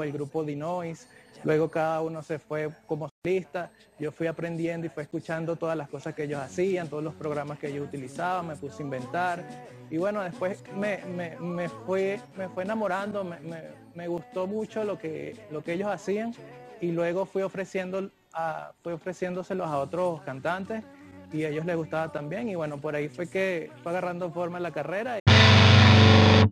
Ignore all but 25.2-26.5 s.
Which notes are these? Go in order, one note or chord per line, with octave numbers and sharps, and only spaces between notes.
G2 A3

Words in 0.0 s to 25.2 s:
el grupo Dinois, luego cada uno se fue como solista, yo fui aprendiendo y fui escuchando todas las cosas que ellos hacían, todos los programas que ellos utilizaban, me puse a inventar. Y bueno, después me, me, me fue, me fue enamorando, me, me, gustó mucho lo que, lo que ellos hacían y luego fui, ofreciendo a, fui ofreciéndoselos a otros cantantes y a ellos les gustaba también y bueno, por ahí fue que fue agarrando forma la carrera